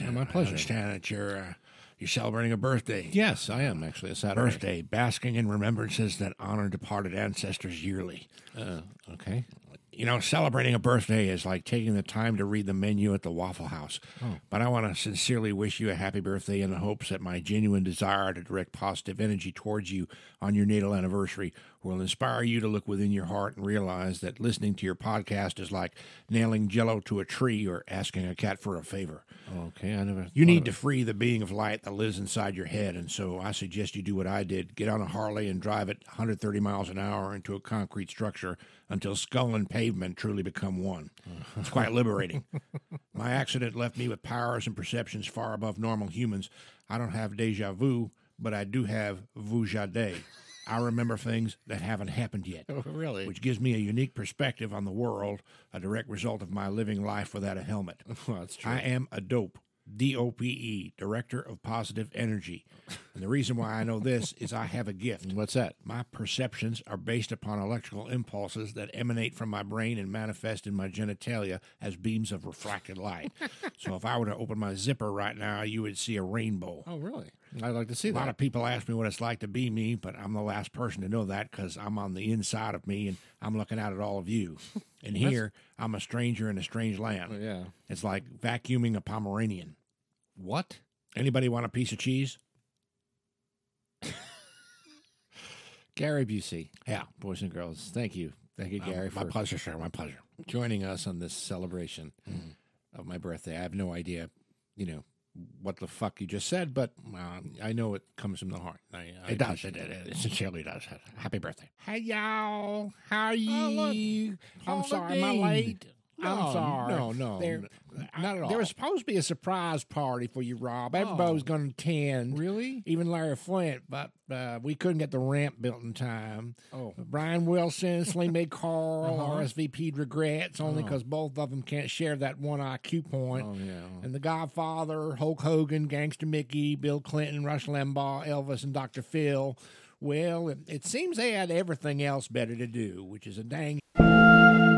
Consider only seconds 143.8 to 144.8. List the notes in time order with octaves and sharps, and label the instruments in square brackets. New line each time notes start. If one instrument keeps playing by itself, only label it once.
[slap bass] E3 A3 [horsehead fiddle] F5